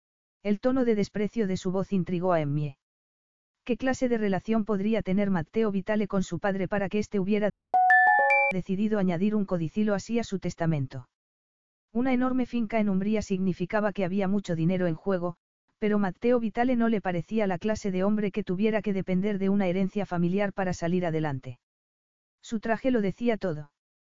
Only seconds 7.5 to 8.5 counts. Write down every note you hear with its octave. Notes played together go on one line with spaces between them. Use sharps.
F#5
A6
G#5
C#5
D7